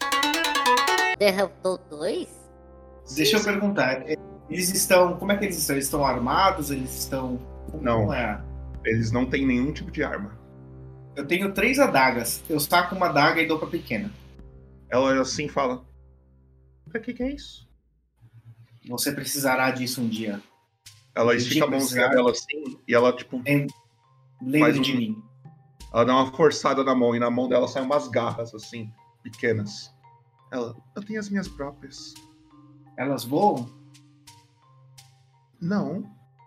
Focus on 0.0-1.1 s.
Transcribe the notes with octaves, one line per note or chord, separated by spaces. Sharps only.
C#4
C#4
D4
E4
D4
C#4
B3
C#4
F#4 A4
F#4 A4